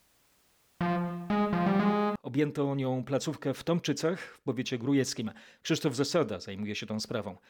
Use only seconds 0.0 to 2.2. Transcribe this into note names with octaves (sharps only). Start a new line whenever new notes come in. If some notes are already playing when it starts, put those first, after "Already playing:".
F3
G#3
F3
G3
G#3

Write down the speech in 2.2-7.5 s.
Objęto nią placówkę w Tomczycach w powiecie grujeckim. Krzysztof Zasada zajmuje się tą sprawą.